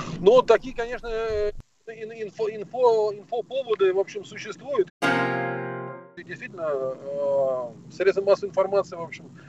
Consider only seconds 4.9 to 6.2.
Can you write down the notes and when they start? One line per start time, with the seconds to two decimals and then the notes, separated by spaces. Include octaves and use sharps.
5.02 C3 F3 A#3 C#4 F4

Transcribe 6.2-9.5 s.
И действительно, э, средства массовой информации, в общем,